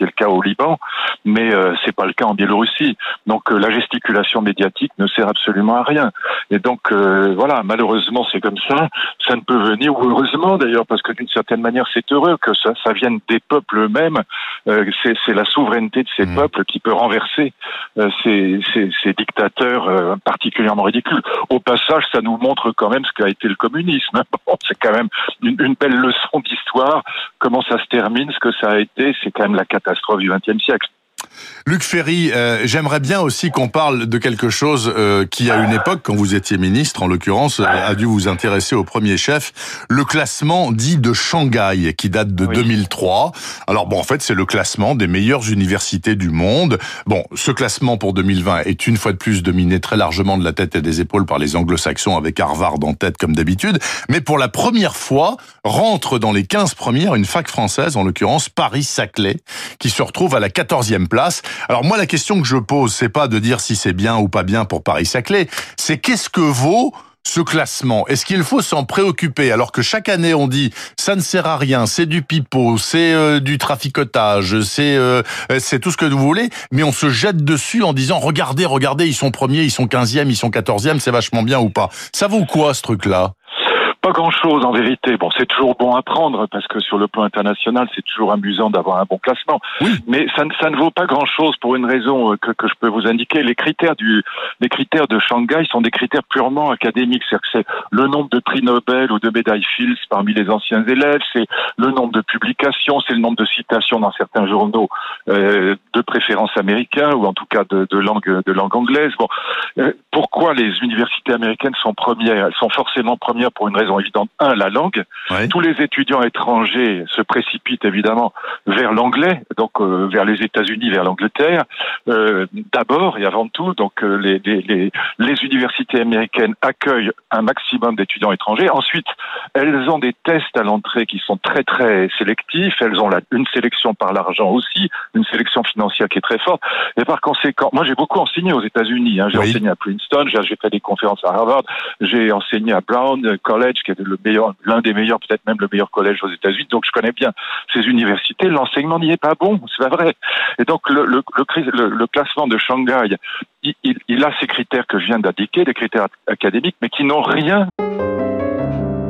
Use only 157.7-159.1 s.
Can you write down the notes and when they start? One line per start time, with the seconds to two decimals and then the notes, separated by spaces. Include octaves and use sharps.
157.79 G3 G#4
157.99 G2 C5
158.18 C4 E5
158.39 G2 C#5
158.58 C#2 E5
158.79 G3